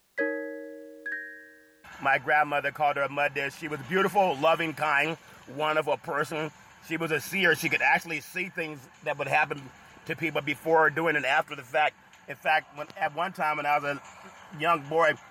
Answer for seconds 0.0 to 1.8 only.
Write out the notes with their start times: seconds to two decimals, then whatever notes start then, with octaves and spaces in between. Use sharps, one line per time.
0.18 D#4 A#4 C#5 G#6 B6
1.06 G#6
1.12 G6 A#6